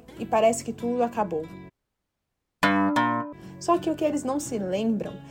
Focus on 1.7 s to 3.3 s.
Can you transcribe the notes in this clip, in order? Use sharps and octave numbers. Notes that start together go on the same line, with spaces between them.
G2
A#2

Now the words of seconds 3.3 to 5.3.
Só que o que eles não se lembram